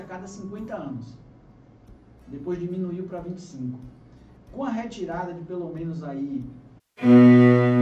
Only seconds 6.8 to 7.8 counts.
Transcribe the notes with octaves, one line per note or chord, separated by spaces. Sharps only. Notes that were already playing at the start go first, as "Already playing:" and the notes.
B2 B3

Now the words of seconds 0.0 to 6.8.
a cada 50 anos. Depois diminuiu para 25. Com a retirada de pelo menos aí